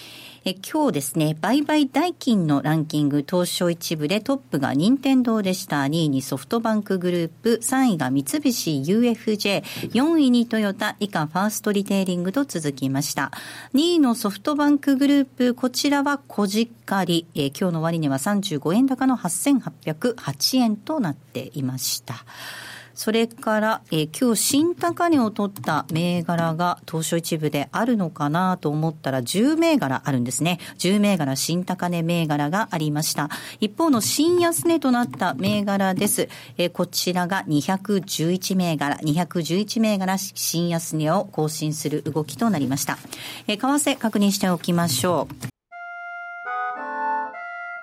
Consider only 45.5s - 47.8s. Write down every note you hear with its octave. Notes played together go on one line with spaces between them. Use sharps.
F5
G#4 B4 F#5
A3 C4 D4 A5
E5 F5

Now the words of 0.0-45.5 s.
え今日ですね、売買代金のランキング、東証一部でトップが任天堂でした。2位にソフトバンクグループ、3位が三菱 UFJ、4位にトヨタ、以下ファーストリテイリングと続きました。2位のソフトバンクグループ、こちらは小じっかり、え今日の終値は35円高の8808円となっていました。それから、えー、今日新高値を取った銘柄が東証一部であるのかなと思ったら10銘柄あるんですね。10銘柄新高値銘柄がありました。一方の新安値となった銘柄です。えー、こちらが211銘柄、211銘柄新安値を更新する動きとなりました。えー、為替確認しておきましょ